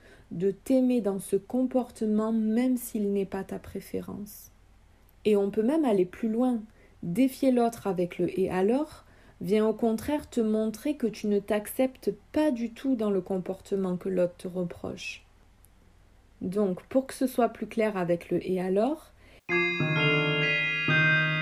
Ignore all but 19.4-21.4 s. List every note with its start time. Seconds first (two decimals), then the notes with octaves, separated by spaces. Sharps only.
19.49 F3 D6 G#6 C7 D#7
19.80 D#3
19.96 D3 F6 C7 F7
20.42 G#6 B6 D#7
20.88 D#3 D#6 G6 C7